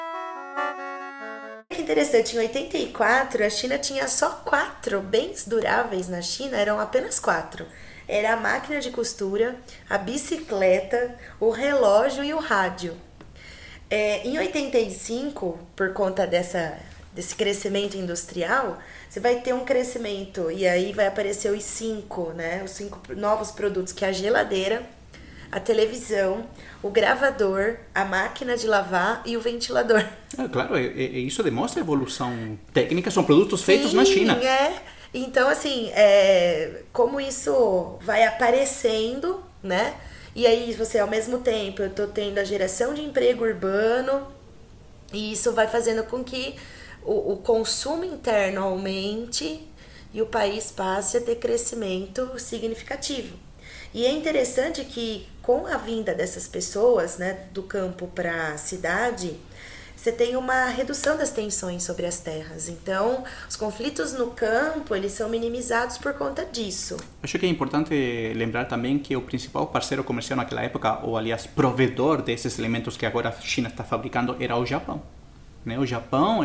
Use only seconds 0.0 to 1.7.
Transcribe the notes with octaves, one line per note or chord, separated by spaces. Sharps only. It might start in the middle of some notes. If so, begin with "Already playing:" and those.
Already playing: E4 E5
F#4
C#4
D4 F#4 D5
C#4 C#5
C#4
A3
A3